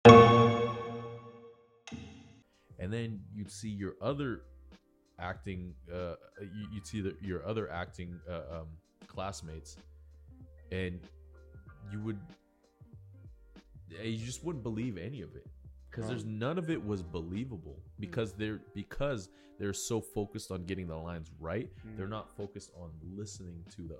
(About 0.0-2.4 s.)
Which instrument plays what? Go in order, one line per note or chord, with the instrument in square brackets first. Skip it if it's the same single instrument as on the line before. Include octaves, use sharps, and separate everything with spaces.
[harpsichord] A#2 C#6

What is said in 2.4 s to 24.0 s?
And then you'd see your other acting uh you, you'd see the, your other acting uh, um, classmates and you would you just wouldn't believe any of it. Because there's none of it was believable because they're because they're so focused on getting the lines right they're not focused on listening to the